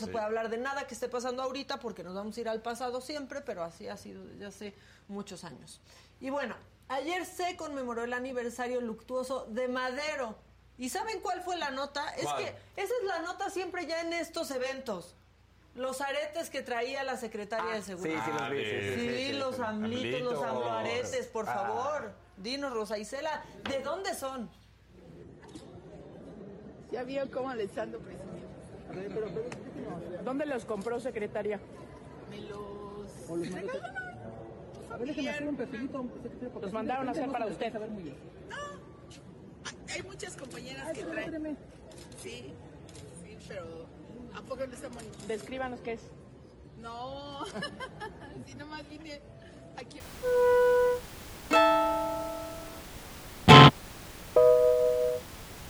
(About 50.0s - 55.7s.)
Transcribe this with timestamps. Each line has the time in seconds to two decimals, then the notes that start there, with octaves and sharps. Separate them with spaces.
50.24 B4
51.51 D#4 E5 A5
53.49 D#2 C#3 F#4 A4 C5
54.36 B4 D#5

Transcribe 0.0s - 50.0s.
se Sí. puede hablar de nada que esté pasando ahorita porque nos vamos a ir al pasado siempre, pero así ha sido desde hace muchos años. Y bueno, ayer se conmemoró el aniversario luctuoso de Madero. ¿Y saben cuál fue la nota? Es que esa es la nota siempre ya en estos eventos. Los aretes que traía la secretaria de Sí, seguridad. sí, los vi. Ah, Sí, Sí, sí, sí, sí, los sí. amlitos, los Amlitos. amoaretes, por Ah. favor. Dinos, Rosa Isela, ¿de dónde son? Ya vio cómo les ando presumiendo. ¿Dónde los compró, secretaria? Me los... regalaron. Los mandaron a hacer para usted. Hay muchas compañeras que traen. Sí, sí, pero ¿a poco no están bonitos? Descríbanos qué es. No, si nomás vine aquí,